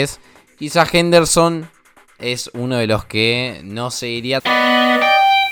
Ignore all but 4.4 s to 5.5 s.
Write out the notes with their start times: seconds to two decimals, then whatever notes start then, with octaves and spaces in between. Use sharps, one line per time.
4.47 B3 D5 D#5
5.02 G5